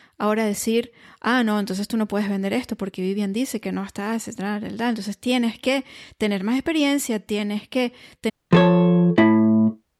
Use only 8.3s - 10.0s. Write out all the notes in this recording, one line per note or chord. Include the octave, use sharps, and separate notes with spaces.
F3 A4 C#5
A2 E4